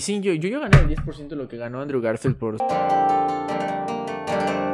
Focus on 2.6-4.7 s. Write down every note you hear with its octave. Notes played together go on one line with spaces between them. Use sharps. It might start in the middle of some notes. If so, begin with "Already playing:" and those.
Already playing: A#3 C4
F2 D3 G3 D4 F4
E4 G4
F4 A4
F4 A4
F2 D3 G3 A#3
A3
A#3
A#3
A3
F2 D3 G3 A#3
D4
A3 C4